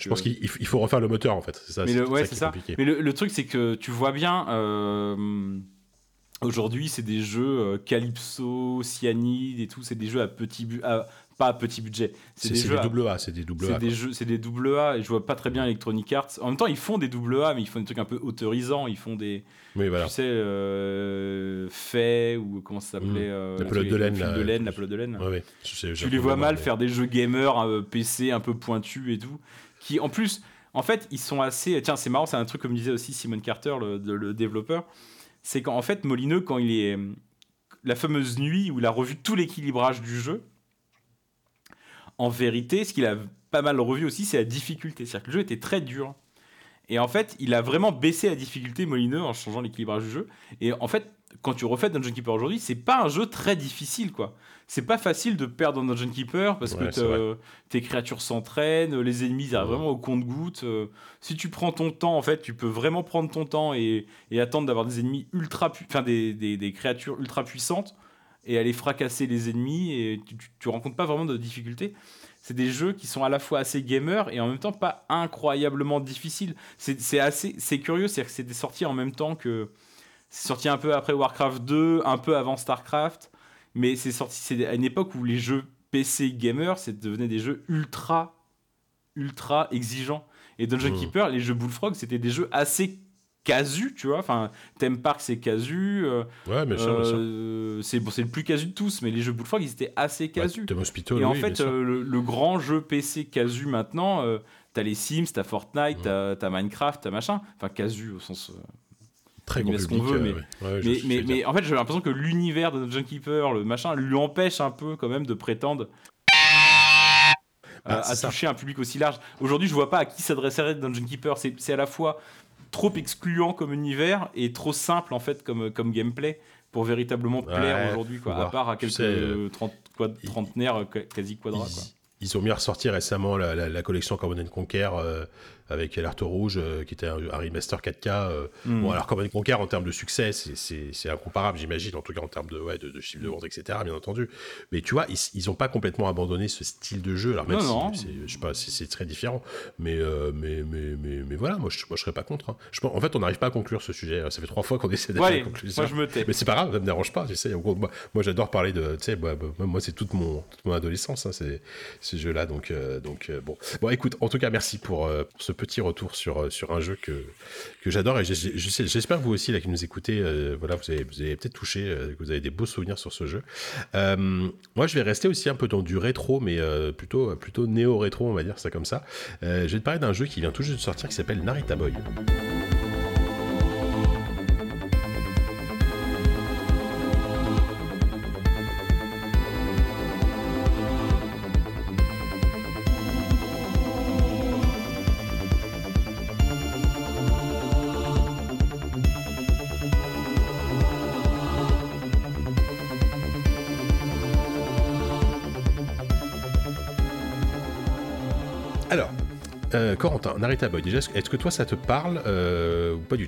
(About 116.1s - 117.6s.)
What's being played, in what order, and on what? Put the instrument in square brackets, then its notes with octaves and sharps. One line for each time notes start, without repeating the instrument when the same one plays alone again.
[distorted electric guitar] G5 A#5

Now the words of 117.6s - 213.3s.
Bah, à ça. toucher un public aussi large. Aujourd'hui, je vois pas à qui s'adresserait Dungeon Keeper. C'est à la fois trop excluant comme univers et trop simple en fait comme, comme gameplay pour véritablement plaire Ouais, aujourd'hui, quoi. À part à Tu quelques sais, euh, 30, quad- il- trentenaires euh, quasi quadras, quoi. Ils, ils ont bien ressorti récemment la, la, la collection Command Conquer euh, avec Alerte Rouge, euh, qui était un, un remaster 4K. euh. Mm. Bon, alors Command Conquer, en termes de succès, c'est- incomparable, j'imagine, en tout cas en termes de, ouais, de, de chiffre de vente, etc., bien entendu. Mais tu vois, ils, ils ont pas complètement abandonné ce style de jeu. Alors même Non, si, non. je sais pas, c'est très différent. Mais, euh, mais, mais, mais, mais voilà, moi je, moi, je serais pas contre. hein. Je, en fait, on n'arrive pas à conclure ce sujet. Ça fait trois fois qu'on essaie allez, la conclusion. moi je me tais. Mais c'est pas grave, ça me dérange pas. Moi, moi, j'adore parler de, tu sais, moi, moi, moi, c'est toute mon, toute mon adolescence, hein, ces, ces jeux-là. Donc, euh, donc euh, bon. Bon, écoute, en tout cas, merci pour, euh, pour ce petit retour sur, euh, sur un jeu que, que j'adore et j'espère que vous aussi, là, qui nous écoutez, euh, voilà, vous avez, vous avez peut-être touché, euh, que vous avez des beaux souvenirs sur ce jeu. Moi, je vais rester aussi un peu dans du rétro, mais plutôt, plutôt néo-rétro, on va dire ça comme ça. Je vais te parler d'un jeu qui vient tout juste de sortir qui s'appelle Narita Boy. Euh, Corentin, Narita Boy, déjà, est-ce que toi ça te parle euh, ou pas du